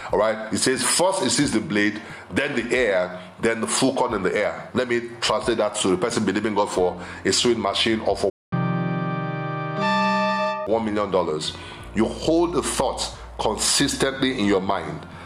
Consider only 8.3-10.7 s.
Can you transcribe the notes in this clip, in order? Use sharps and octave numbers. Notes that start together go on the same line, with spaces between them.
C3 D#3 F3 G4 D5
G3 D#5 A5 D6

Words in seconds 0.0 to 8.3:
All right. It says first it sees the blade, then the air, then the full corn in the air. Let me translate that to the person believing God for a sewing machine or for